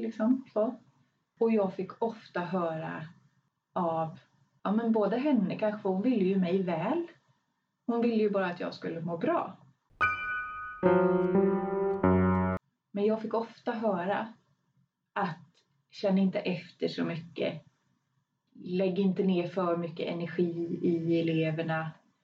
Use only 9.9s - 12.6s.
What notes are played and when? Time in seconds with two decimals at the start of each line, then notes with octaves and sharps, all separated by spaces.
10.01 D#6 F#6 D7
10.83 F3 F#3
11.35 G3
12.03 F#2